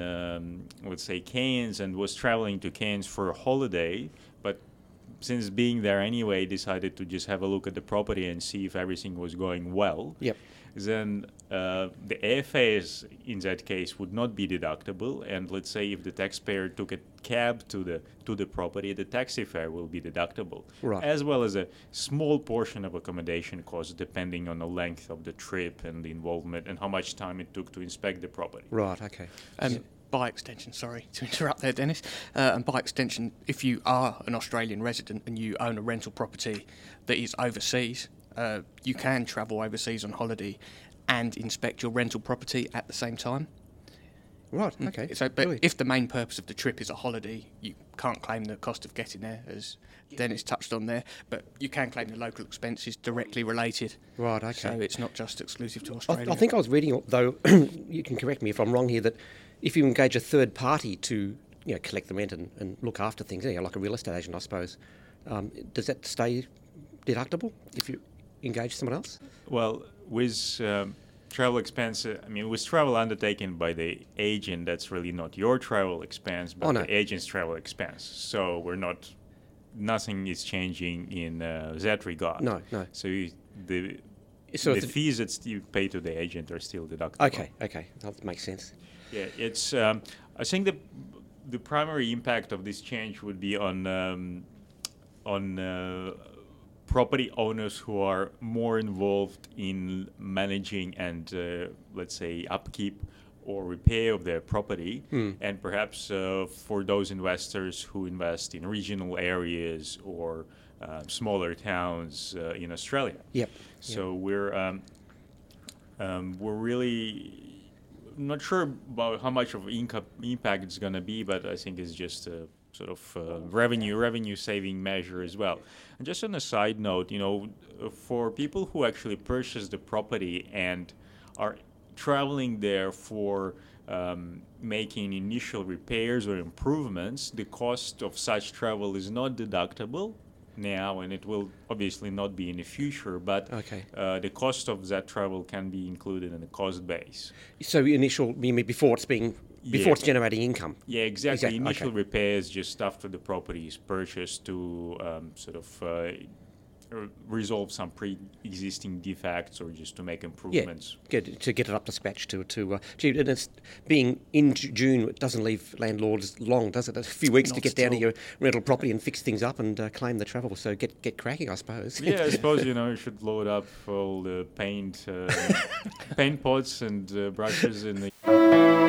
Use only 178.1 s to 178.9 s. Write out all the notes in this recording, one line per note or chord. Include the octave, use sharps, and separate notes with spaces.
A2 E4
E3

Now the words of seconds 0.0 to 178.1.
um, let's say, Cairns and was traveling to Cairns for a holiday, since being there anyway, decided to just have a look at the property and see if everything was going well. Yep. Then uh, the AFAs in that case would not be deductible, and let's say if the taxpayer took a cab to the to the property, the taxi fare will be deductible, right. as well as a small portion of accommodation costs, depending on the length of the trip and the involvement and how much time it took to inspect the property. Right. Okay. Um, yeah by extension, sorry to interrupt there, Dennis, uh, and by extension, if you are an Australian resident and you own a rental property that is overseas, uh, you can travel overseas on holiday and inspect your rental property at the same time. Right. Okay. So, but if the main purpose of the trip is a holiday, you can't claim the cost of getting there, as Dennis touched on there. But you can claim the local expenses directly related. Right. Okay. So it's not just exclusive to Australia. I, I think I was reading, though. you can correct me if I'm wrong here. That if you engage a third party to you know collect the rent and, and look after things, you know, like a real estate agent, I suppose, um, does that stay deductible if you engage someone else? Well, with um, travel expense, I mean, with travel undertaken by the agent, that's really not your travel expense, but oh, no. the agent's travel expense. So we're not, nothing is changing in uh, that regard. No, no. So you, the so the fees that you pay to the agent are still deductible. Okay, okay, that makes sense. Yeah, it's. Um, I think the the primary impact of this change would be on um, on uh, property owners who are more involved in managing and uh, let's say upkeep or repair of their property, Hmm. and perhaps uh, for those investors who invest in regional areas or uh, smaller towns uh, in Australia. Yep. So we're um, um, we're really not sure about how much of income impact it's going to be, but I think it's just a sort of uh, revenue revenue saving measure as well. And just on a side note, you know, for people who actually purchase the property and are traveling there for um, making initial repairs or improvements, the cost of such travel is not deductible now, and it will obviously not be in the future. But Okay. uh, the cost of that travel can be included in the cost base. So initial, you mean before it's being before Yeah. it's generating income? Yeah, exactly. Exact- Initial okay. repairs just after the property is purchased to um, sort of uh, resolve some pre-existing defects or just to make Yeah, improvements. get, to get it up to scratch. To to uh, and it's being in June. It doesn't leave landlords long, does it? A few weeks to Not get down to your rental property and fix things up and uh, claim the travel. So get get cracking, I suppose. Yeah, I suppose you know you should load up all the paint, uh, paint pots and uh, brushes in the